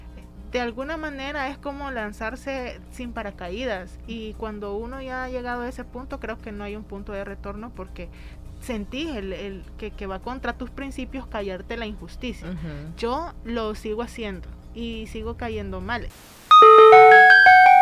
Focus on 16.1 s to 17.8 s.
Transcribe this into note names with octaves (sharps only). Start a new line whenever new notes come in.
D#6
A4
A4
F#5
G#6
G6
F#5
G5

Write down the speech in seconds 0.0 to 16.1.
De alguna manera es como lanzarse sin paracaídas y cuando uno ya ha llegado a ese punto creo que no hay un punto de retorno porque sentís el, que, va contra tus principios callarte la injusticia. Yo lo sigo haciendo y sigo cayendo mal.